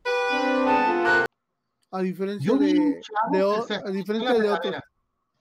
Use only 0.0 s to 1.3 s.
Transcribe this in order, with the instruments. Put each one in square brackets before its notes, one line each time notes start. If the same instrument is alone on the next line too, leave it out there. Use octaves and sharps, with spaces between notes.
[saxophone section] G4 B4
[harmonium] C4 D4
[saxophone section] G#3 B3 [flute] A5
[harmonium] F4 A4
[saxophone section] C3 A#3 [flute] F#6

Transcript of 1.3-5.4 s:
A diferencia de, a diferencia de otros.